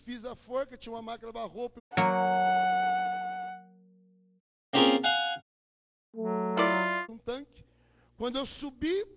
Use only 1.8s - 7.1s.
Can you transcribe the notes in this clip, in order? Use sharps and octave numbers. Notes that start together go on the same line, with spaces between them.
F#3 A#3 F#5
A#3 C4 C#4 F4 G#4 A#4
F5 F#5 G#5
F#3 A3
E4 F4 D5